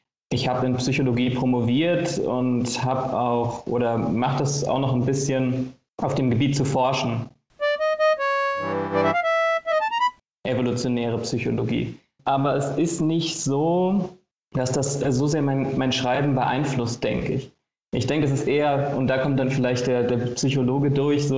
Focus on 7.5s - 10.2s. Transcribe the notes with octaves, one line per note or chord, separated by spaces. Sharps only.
D5
D#5
D#5
C#5
G2 E3 G3
D5
E5
F5
E5
E5
D#5
A5
A#5
B5